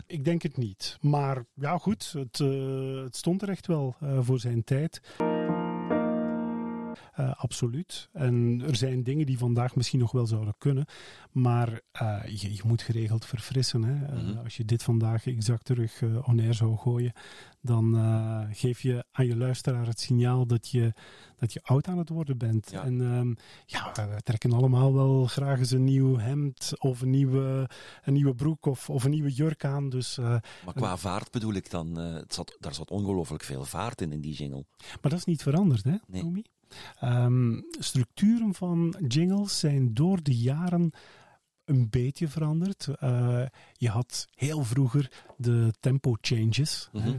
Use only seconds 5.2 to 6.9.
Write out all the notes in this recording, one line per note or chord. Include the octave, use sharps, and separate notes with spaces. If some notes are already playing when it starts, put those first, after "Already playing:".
Already playing: F3 A#3 D#4 A#4
F3
A#3 D#4 A#4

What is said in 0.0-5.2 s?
Ik denk het niet. Maar ja, goed, het, eh, het stond er echt wel eh, voor zijn tijd.